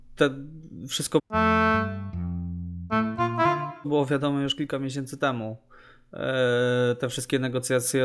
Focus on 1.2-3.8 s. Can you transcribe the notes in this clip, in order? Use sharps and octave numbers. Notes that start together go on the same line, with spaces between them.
F2 A3
G2
F2
A2 A3
A#2 F4
E4
D3 F4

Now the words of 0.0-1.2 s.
te, wszystko